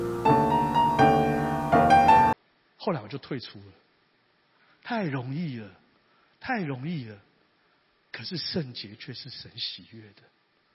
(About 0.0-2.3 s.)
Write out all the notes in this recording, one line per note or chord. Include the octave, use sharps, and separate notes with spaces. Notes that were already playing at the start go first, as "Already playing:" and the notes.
Already playing: C2 A#2 F3 A#3
D#2 D3 A3 A5
A#5
A#5
D#2 D3 A3 G5
F1 D#2 D#3 F5
G5
A5